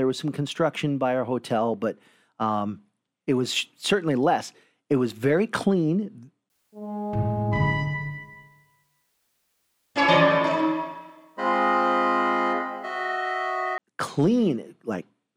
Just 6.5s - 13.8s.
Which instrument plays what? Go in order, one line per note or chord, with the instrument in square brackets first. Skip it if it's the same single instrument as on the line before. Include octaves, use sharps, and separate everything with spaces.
[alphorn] G#3
[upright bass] A2
[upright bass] D3 D4 [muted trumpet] B5
[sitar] C#4 E4 C#5
E3 D5 D#5
A2
D#4
[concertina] G#3 C4 F4 C5 D#5 B5
F#4 D#5 E5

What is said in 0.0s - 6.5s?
There was some construction by our hotel, but um, it was sh- certainly less. It was very clean,